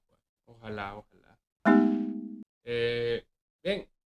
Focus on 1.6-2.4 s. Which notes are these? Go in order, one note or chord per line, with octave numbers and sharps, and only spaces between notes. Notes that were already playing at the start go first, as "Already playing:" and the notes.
G#3 A3 B3 D#4 G4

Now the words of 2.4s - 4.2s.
Eh, bien,